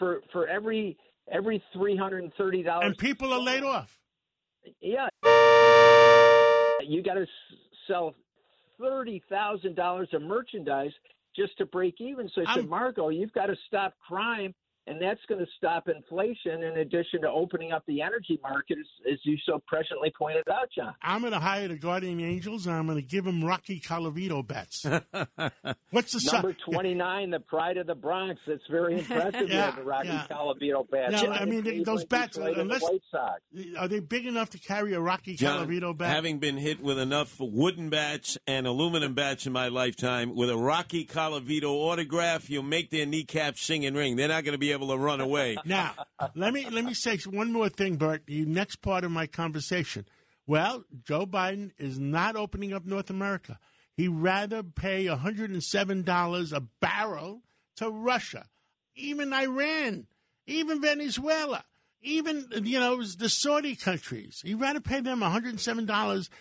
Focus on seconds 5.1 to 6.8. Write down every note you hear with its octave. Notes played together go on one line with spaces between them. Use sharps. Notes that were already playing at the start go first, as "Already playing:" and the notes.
A#4 D5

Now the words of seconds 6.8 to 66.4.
you got to sell thirty thousand dollars of merchandise just to break even. So I said, Margot, you've got to stop crime and that's going to stop inflation in addition to opening up the energy market, as, as you so presciently pointed out, John. I'm going to hire the Guardian Angels, and I'm going to give them Rocky Colavito bets. What's the number su- 29, the pride of the Bronx? That's very impressive. yeah, the Rocky yeah. Colavito bat. No, I mean they, those bats. Unless, are they big enough to carry a Rocky John, Colavito bat? Having been hit with enough wooden bats and aluminum bats in my lifetime, with a Rocky Colavito autograph, you'll make their kneecaps sing and ring. They're not going to be able to run away. Now, let me let me say one more thing, Burt. The next part of my conversation. Well, Joe Biden is not opening up North America. He'd rather pay $107 a barrel to Russia, even Iran, even Venezuela, even, you know, the Saudi countries. He'd rather pay them $107